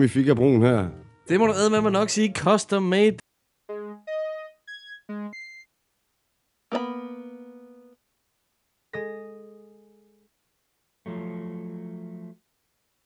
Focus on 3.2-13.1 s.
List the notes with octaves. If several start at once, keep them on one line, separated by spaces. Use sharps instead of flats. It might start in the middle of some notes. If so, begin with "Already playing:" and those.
G#3
D#5
G#6
G#3
C7
A#3 B3 D5 B5
G#3 A4 D#6 A#6
F3 F#3 A3